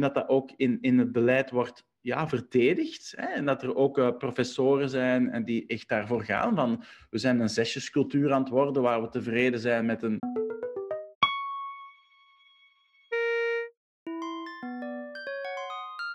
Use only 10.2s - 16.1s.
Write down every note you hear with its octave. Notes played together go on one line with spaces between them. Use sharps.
B3
A4
A#4
B4
G4
D#5
C#6
A#4
E4
C6
A6
B3
D5
G6
C#5
F#5
C6
D#6
F6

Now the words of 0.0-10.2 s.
dat dat ook in, in het beleid wordt ja, verdedigd. Hè? En dat er ook uh, professoren zijn en die echt daarvoor gaan. Van, we zijn een zesjescultuur aan het worden waar we tevreden zijn met een,